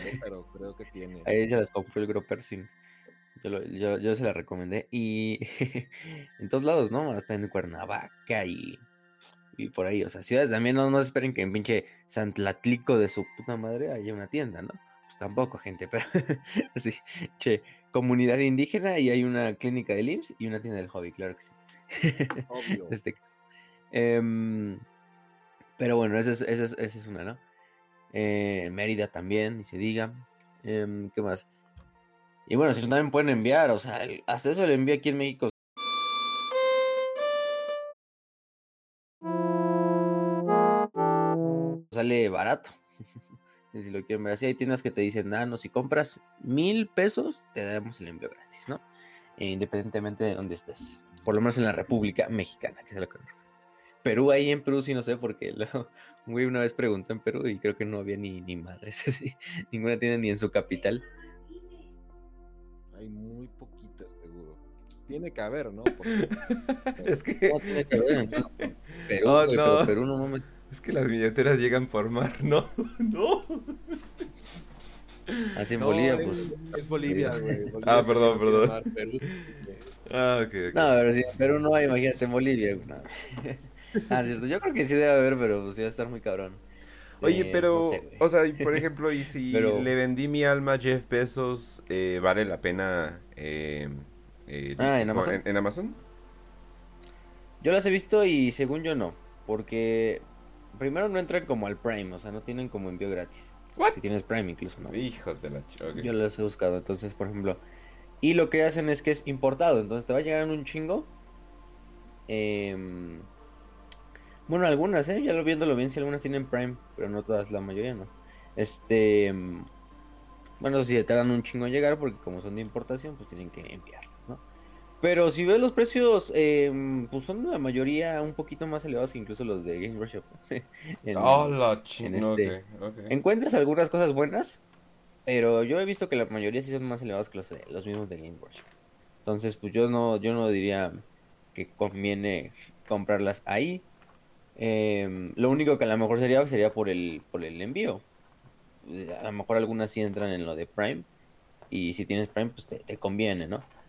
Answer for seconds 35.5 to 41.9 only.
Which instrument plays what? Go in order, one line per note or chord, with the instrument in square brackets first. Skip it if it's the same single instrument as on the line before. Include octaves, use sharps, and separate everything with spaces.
[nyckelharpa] D6
C5
D5
[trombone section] F3 [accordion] E4
[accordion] G#3 A#3 G#4
[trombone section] E3 [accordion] D4 G4 A4
[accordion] C#3